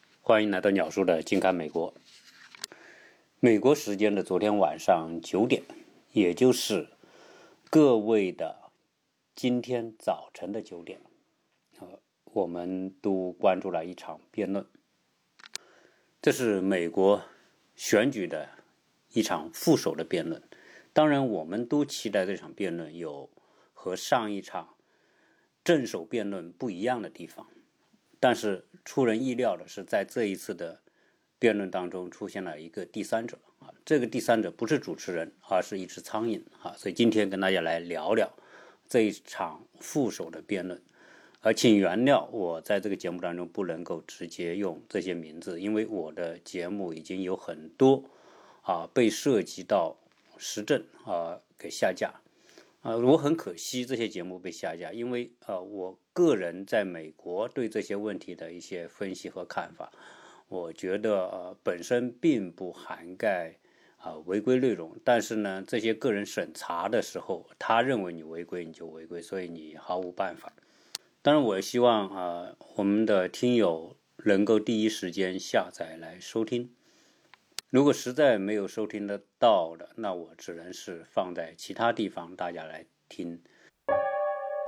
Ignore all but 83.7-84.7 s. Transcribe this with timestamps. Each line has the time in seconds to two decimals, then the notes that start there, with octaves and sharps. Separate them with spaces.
83.89 C#5 D5 G5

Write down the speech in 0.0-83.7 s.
欢迎来到鸟叔的近看美国。美国时间的昨天晚上九点，也就是各位的今天早晨的九点，呃，我们都关注了一场辩论。这是美国选举的一场副手的辩论。当然，我们都期待这场辩论有和上一场正手辩论不一样的地方。但是出人意料的是，在这一次的辩论当中出现了一个第三者啊，这个第三者不是主持人，而是一只苍蝇啊。所以今天跟大家来聊聊这一场副手的辩论。而请原谅我在这个节目当中不能够直接用这些名字，因为我的节目已经有很多啊被涉及到时政啊给下架。啊，我很可惜这些节目被下架，因为呃，我个人在美国对这些问题的一些分析和看法，我觉得呃本身并不涵盖啊违规内容，但是呢，这些个人审查的时候，他认为你违规你就违规，所以你毫无办法。当然，我希望啊我们的听友能够第一时间下载来收听。如果实在没有收听得到的，那我只能是放在其他地方，大家来听。